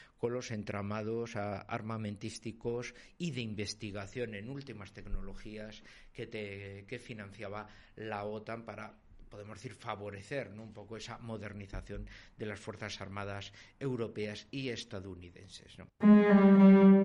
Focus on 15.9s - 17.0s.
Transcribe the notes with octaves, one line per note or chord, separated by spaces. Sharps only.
G#3
G3
G3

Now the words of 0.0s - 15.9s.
con los entramados armamentísticos y de investigación en últimas tecnologías que, que financiaba la OTAN para podemos decir, favorecer un poco esa modernización de las Fuerzas Armadas europeas y estadounidenses.